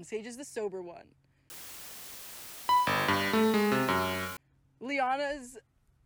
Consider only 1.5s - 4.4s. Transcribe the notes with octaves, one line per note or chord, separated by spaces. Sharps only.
B5
G1
G2
A3
G#3
C3
F#2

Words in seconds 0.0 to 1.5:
Sage is the sober one.